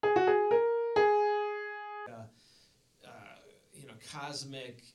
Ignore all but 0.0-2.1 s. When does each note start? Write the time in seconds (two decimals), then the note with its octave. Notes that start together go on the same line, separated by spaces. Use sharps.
0.03 G#4
0.16 F#4
0.27 G#4
0.51 A#4
0.96 G#4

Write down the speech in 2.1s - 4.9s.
a you know cosmic